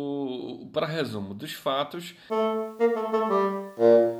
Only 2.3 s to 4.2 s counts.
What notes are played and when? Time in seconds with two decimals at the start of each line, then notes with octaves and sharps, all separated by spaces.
2.31 A3
2.80 A#3
2.96 A3
3.13 A3
3.30 G3
3.79 A#2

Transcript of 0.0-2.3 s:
para resumo dos fatos,